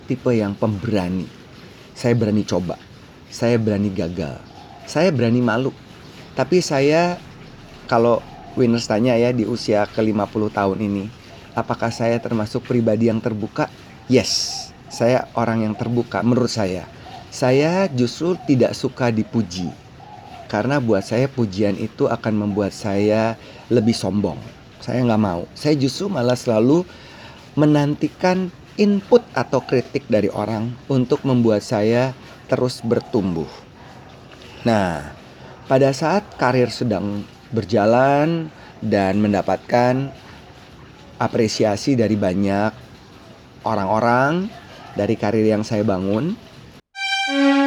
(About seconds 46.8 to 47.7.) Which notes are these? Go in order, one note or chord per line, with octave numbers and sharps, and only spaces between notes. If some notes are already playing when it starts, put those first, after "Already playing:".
G5
C#4